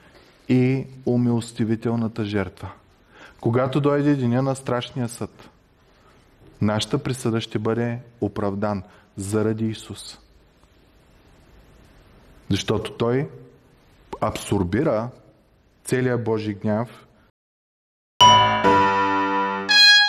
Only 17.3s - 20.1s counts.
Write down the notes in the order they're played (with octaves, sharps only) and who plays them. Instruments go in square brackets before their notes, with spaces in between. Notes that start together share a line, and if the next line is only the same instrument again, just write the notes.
[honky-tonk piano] A1 [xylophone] B5
[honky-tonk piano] G2 B4
[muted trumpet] G#5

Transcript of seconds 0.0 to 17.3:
и умилостивителната жертва. Когато дойде деня на страшния съд, нашата присъда ще бъде оправдан заради Исус. Защото той абсорбира целият Божий гняв